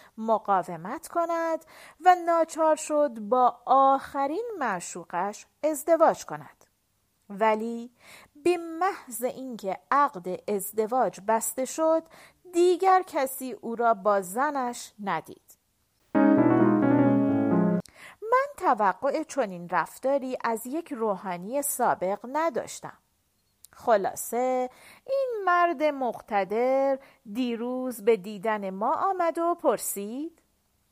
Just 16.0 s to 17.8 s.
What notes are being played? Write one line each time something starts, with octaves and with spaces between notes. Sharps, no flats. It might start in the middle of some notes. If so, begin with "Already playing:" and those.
G#3 C#4 D#4
B2 D4 E4
F#4
G#3 D#4 F4
B2 C#4
D4
C#4
G#3
A2
F3 G#3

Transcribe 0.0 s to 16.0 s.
مقاومت کند و ناچار شد با آخرین معشوقش ازدواج کند ولی به محض اینکه عقد ازدواج بسته شد دیگر کسی او را با زنش ندید.